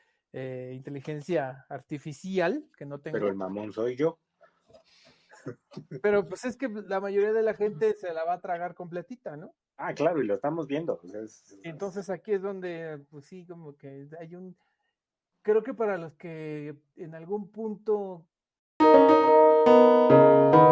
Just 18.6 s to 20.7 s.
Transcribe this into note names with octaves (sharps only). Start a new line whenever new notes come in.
D#4 A#4 D#5 A#5
C#4
D#4
A#4 D#5 A#5
B3 A#4 D#5 A#5
C#3 A#4 D#5 A#5
D#3 B4 D#5 F#5 B5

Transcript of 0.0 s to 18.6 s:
eh, inteligencia artificial que no tengo. Pero el mamón soy yo. Pero pues es que la mayoría de la gente se la va a tragar completita, ¿no? Ah, claro, y lo estamos viendo. Pues, Entonces aquí es donde, pues sí, como que hay un... Creo que para los que en algún punto